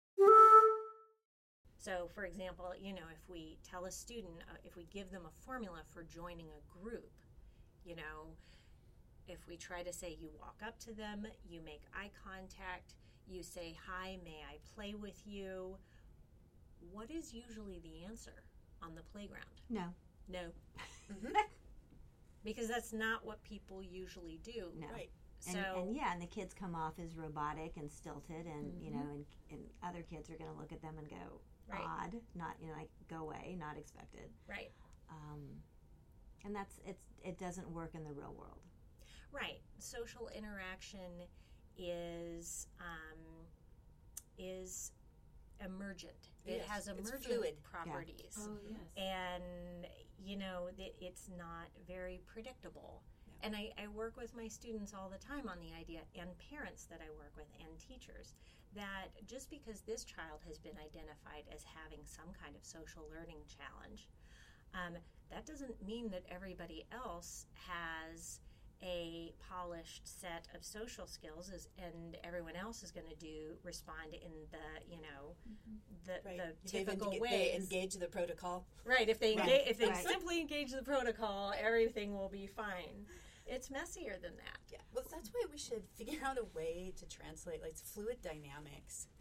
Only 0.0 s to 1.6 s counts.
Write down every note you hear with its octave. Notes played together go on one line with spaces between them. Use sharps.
G4
A4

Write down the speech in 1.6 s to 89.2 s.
So, for example, you know, if we tell a student, uh, if we give them a formula for joining a group, you know, if we try to say you walk up to them, you make eye contact, you say, Hi, may I play with you? What is usually the answer on the playground? No. No. because that's not what people usually do. No. Right. So, And, and yeah, and the kids come off as robotic and stilted, and you know, and, and other kids are going to look at them and go Right. odd, not you know, like go away, not expected. right. Um, and that's it's it doesn't work in the real world. Right. Social interaction is um, is emergent. It Yes, has emergent fluid. properties. Oh yes. and you know that it's not very predictable and I, I work with my students all the time on the idea and parents that i work with and teachers that just because this child has been identified as having some kind of social learning challenge um, that doesn't mean that everybody else has a polished set of social skills is, and everyone else is going to do respond in the you know mm-hmm. the, Right. the typical way ways They engage the protocol. Right. If they Right, engage, if they right. simply engage the protocol, everything will be fine. It's messier than that. Yeah. Well, that's why we should figure out a way to translate like fluid dynamics.